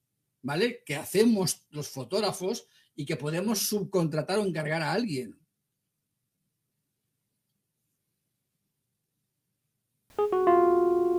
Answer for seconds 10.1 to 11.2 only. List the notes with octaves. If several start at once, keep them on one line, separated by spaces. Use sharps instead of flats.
G#4
F#4
F4